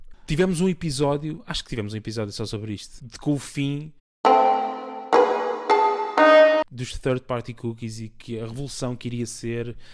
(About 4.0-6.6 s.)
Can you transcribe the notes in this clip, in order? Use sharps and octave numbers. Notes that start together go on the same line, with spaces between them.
A3 C4
A#3 G#4 B4
G#4 A5
D4 D#4